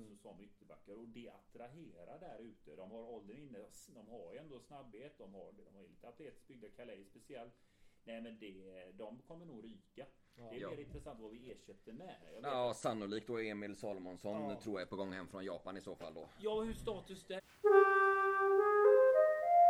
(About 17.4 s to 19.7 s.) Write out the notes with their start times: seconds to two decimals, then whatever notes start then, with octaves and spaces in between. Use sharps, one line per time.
17.64 G#4
17.70 G4
18.57 G#4
18.85 C5
19.14 D#5
19.42 F5